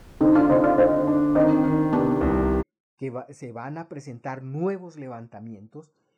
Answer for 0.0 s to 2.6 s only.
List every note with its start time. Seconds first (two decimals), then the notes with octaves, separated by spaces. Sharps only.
0.20 D3 C4 D#4
0.35 D4 F4
0.49 D3 C4 D#4
0.64 D4 F4
0.78 D3 C4 D#4
1.07 D4
1.35 D#3 C4 D#4
1.64 D#3
1.93 C3 B3 D4
2.21 C2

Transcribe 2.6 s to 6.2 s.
que se van a presentar nuevos levantamientos,